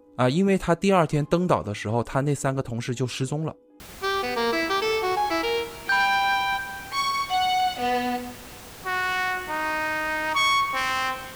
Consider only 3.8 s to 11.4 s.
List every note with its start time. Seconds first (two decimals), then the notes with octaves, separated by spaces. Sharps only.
4.03 G4
4.23 B3
4.36 A#3
4.53 E4
4.70 G4
4.82 A4
5.03 F#4
5.17 G#5
5.31 E4
5.43 A#4
5.89 G5 B5 G6
6.93 C#6
7.30 F#5
7.78 B3
8.86 F#4
9.49 D#4
10.35 C#6
10.74 C4